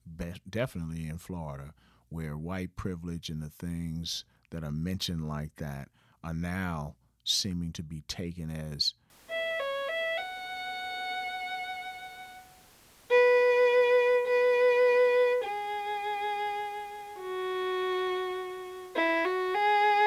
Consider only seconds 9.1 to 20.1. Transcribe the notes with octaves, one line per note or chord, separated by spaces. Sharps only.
E5
C#5
E5
F#5
B4
B4
G#4
F#4
E4
F#4
G#4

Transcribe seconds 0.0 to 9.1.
definitely in Florida, where white privilege and the things that are mentioned like that are now seeming to be taken as